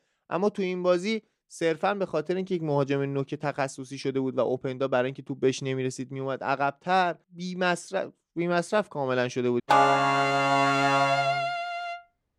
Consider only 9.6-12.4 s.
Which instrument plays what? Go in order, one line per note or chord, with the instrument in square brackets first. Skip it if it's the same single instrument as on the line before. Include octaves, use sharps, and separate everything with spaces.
[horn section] C#3 [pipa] G#3 D4 [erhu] F5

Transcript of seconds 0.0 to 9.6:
اما تو این بازی صرفا به خاطر اینکه یک مهاجم نوک تخصصی شده بود و اوپندا برای اینکه تو بهش نمی‌رسید میومد عقبتر بی مصرف بی مصرف کاملا شده بود